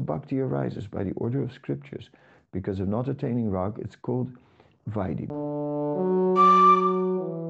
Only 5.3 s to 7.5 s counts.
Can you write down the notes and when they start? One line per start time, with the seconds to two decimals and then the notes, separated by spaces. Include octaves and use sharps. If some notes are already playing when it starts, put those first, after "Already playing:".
Already playing: D3
5.95 F#3
6.37 F#3 D6
7.19 E3